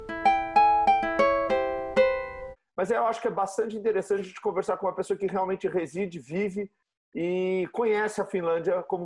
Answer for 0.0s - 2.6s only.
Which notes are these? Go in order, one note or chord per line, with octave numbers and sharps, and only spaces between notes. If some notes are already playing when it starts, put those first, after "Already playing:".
Already playing: A4
E4
G5
A4 G#5
G5
E4
C#5
G4 C5
B4 C5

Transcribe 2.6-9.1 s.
mas eu acho que é bastante interessante a gente conversar com uma pessoa que realmente reside, vive e conhece a Finlândia como